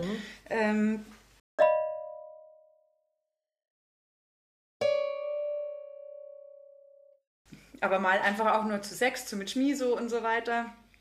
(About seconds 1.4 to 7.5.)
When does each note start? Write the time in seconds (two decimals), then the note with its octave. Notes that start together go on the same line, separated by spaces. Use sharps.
1.59 D5 D#5 F5 B5
4.81 C#5 D5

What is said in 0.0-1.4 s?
Mhm. Ähm,